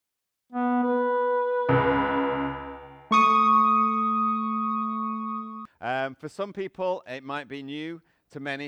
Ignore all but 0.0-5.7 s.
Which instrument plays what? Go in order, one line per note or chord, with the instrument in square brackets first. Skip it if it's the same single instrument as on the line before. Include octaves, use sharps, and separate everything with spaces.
[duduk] B3
B4
[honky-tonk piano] C#2
[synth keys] A3 C#6 D#6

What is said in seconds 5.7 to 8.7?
Um, for some people, it might be new to many.